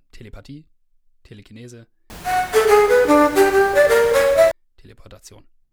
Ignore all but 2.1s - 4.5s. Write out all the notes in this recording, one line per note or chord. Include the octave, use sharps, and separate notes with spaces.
F#5
A4
G#4
B4
D4
G4
G4
D5
A#4
C#5
E5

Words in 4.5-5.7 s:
Teleportation.